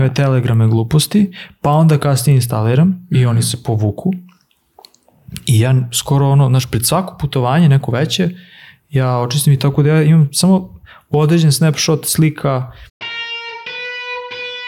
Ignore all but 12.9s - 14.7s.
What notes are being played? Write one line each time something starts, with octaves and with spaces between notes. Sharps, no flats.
A#4
B4
B4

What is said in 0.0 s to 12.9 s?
ove telegrame gluposti, pa onda kasnije instaliram i oni se povuku. I ja skoro ono, znaš, pred svako putovanje, neko veće, ja očistim i tako da ja imam samo određen snapshot slika